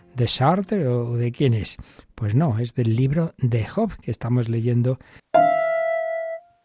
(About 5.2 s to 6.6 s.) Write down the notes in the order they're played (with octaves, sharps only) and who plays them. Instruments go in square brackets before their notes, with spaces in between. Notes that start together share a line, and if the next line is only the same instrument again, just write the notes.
[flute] E5 [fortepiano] F5